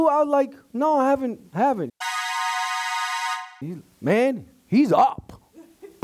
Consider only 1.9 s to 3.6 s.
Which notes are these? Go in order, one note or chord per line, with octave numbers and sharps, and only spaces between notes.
F#5 A#5 C6 D#6 G#6 B6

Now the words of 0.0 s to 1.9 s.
I was like, no, I haven't, haven't.